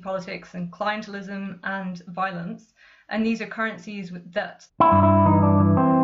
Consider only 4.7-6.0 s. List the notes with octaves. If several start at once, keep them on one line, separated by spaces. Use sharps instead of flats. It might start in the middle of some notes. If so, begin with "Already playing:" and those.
E4
G2
E4
E3 D#4
D4
E3
C4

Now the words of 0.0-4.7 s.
politics and clientelism and violence. And these are currencies that